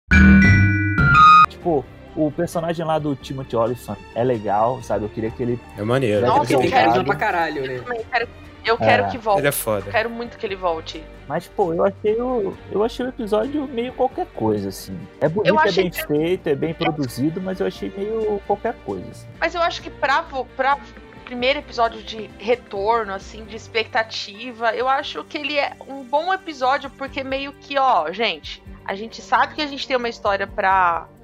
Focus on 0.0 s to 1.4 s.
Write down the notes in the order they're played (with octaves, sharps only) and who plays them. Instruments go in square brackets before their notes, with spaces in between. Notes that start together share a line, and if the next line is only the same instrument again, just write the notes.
[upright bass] D#2 G3 [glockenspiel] F#6 G#6 D7
[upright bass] G2 D#4 [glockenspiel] B6
[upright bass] D3 F3 [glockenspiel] F6
[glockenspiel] D#6 D#7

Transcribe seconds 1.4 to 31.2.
Tipo, o personagem lá do Timothy Olyphant é legal, sabe? Eu queria que ele É maneiro. Nossa, eu quero- carisma pra caralho, né? quero- eu quero É. que volte. Ele é foda. Eu quero muito que ele volte. Mas, pô, eu achei o, eu achei o episódio meio qualquer coisa, assim. É bonito, é bem que- feito, é bem produzido, mas eu achei meio qualquer coisa, assim. Mas eu acho que pra, pra primeiro episódio de retorno, assim, de expectativa, eu acho que ele é um bom episódio, porque meio que, ó, gente, a gente sabe que a gente tem uma história pra